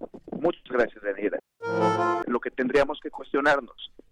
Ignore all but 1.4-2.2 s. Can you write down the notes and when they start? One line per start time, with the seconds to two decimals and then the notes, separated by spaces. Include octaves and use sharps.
1.62 A2 F3 A#4
1.80 A4
1.98 F4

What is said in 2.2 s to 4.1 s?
Lo que tendríamos que cuestionarnos